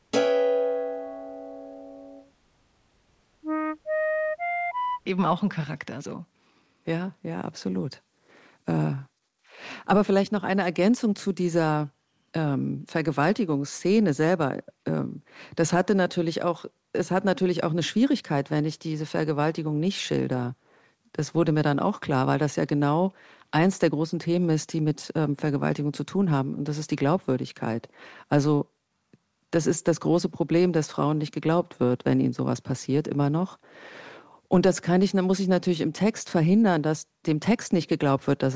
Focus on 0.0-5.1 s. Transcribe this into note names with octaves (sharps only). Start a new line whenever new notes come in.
C#4 G#4 B4 C#5 E5 G5
D#4
D#5
F5
B5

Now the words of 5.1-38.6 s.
eben auch einen Charakter. So. Ja, ja, absolut. Äh, aber vielleicht noch eine Ergänzung zu dieser ähm, Vergewaltigungsszene selber, ähm, das hatte natürlich auch, es hat natürlich auch eine Schwierigkeit, wenn ich diese Vergewaltigung nicht schilder. Das wurde mir dann auch klar, weil das ja genau eins der großen Themen ist, die mit ähm, Vergewaltigung zu tun haben. Und das ist die Glaubwürdigkeit. Also das ist das große Problem, dass Frauen nicht geglaubt wird, wenn ihnen sowas passiert, immer noch. Und das kann ich, dann muss ich natürlich im Text verhindern, dass dem Text nicht geglaubt wird, dass